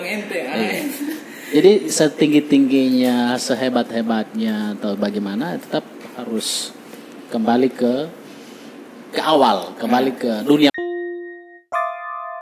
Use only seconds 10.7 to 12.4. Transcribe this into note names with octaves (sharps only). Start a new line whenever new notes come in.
F4 A#6
E5 F5 C6 D6 D#6 A6